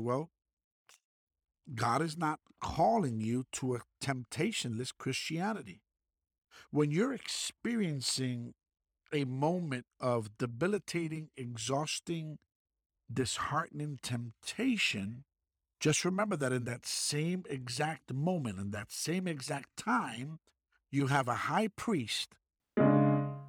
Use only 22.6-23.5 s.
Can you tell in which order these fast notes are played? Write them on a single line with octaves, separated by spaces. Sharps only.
G#3 C#3 D4